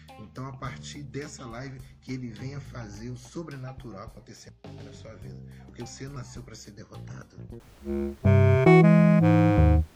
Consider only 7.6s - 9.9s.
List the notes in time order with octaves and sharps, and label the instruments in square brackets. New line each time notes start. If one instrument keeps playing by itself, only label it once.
[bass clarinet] C#2
[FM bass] G2 [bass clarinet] C3
[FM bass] E3 [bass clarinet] F#4
[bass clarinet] G#3
G#2
[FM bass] D#2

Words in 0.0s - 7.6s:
então a partir dessa live que ele venha fazer o sobrenatural acontecer na sua vida. Porque você nasceu para ser derrotado,